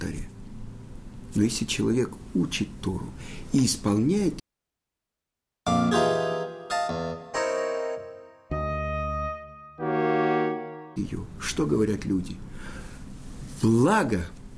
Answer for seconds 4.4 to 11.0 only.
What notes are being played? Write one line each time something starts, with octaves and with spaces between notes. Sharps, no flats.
A#1 F2 F5 D6
E3 D#4 F4 G4 G#4
D#5 F5 A5
E2
C4 D#4 E4 A#4 C#5
D2 D#5
D#3 A#3 F#4 G4 C#5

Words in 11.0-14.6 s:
ее, что говорят люди? Благо,